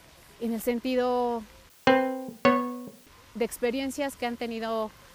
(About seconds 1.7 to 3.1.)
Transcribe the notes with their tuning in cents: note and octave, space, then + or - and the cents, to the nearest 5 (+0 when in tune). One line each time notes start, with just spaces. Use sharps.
C4 +0 B4 +0
B3 +0 C#5 -20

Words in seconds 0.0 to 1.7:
en el sentido